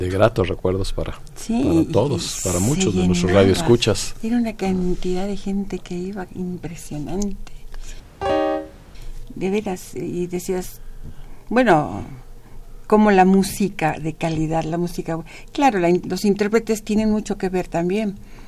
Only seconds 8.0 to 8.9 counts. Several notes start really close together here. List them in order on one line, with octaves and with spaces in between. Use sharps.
G4 C#5 D#4